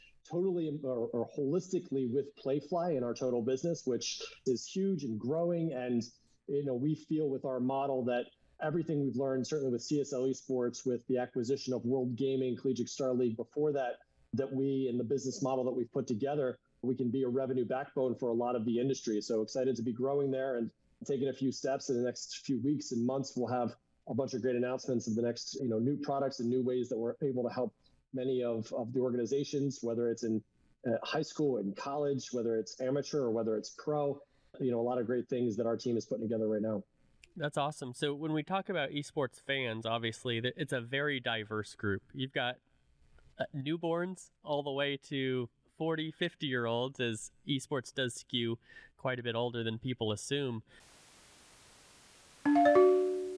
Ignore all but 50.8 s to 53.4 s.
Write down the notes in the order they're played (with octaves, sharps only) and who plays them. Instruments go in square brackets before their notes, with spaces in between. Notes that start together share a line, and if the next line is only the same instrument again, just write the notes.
[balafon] D4
F5
D5
F#4